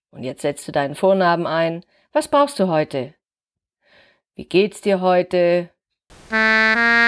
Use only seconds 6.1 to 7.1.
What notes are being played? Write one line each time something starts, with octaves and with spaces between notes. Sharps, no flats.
A3
A#3